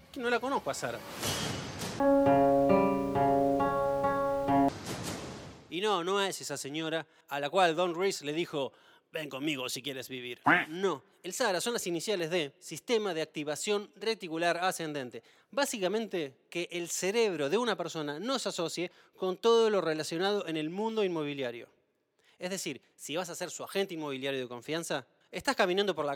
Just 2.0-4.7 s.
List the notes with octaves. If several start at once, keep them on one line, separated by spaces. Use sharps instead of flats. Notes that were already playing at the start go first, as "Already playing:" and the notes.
Already playing: C#4
C#3
G3
C#3
C#4
C#4
C#3